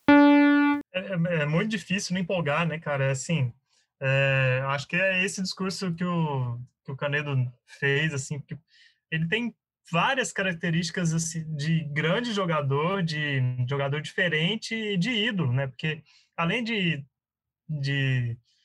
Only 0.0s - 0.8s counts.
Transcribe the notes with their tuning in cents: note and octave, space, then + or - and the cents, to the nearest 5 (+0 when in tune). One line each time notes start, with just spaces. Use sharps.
D4 -35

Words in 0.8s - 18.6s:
É, é, é muito difícil não empolgar, né, cara? É assim, é, acho que é esse discurso que o, que o Canedo fez, assim, porque ele tem várias características assim, de grande jogador, de jogador diferente e de ídolo, né? Porque além de, de,